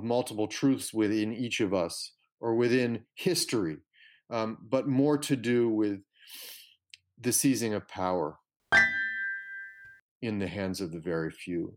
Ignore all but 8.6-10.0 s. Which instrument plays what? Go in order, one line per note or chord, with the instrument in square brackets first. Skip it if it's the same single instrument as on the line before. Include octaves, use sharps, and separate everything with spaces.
[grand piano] G6 A6 B6